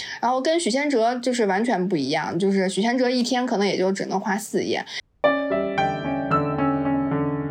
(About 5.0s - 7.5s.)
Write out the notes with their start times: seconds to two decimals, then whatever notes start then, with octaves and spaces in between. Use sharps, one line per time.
5.24 C#4 D5
5.50 G3 E5
5.78 D3 G5
6.05 C#4
6.30 D3 E6
6.58 C#4
6.85 C#4
7.11 D3